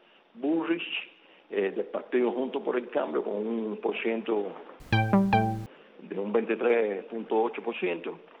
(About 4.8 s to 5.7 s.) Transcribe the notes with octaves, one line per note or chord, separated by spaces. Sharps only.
A2 G5
G3
A2 G5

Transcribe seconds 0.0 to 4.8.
Burrich, eh, del partido Junto por el Cambio, con un por ciento